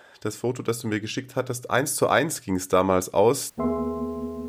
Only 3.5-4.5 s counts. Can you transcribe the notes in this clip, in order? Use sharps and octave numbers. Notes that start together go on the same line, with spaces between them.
D#2 A#3 B3 G#4 E5 C6